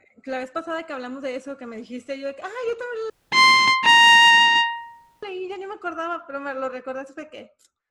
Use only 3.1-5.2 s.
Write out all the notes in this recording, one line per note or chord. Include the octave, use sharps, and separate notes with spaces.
C6
A#5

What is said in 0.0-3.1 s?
La vez pasada que hablamos de eso, que me dijiste, yo, ah, yo también lo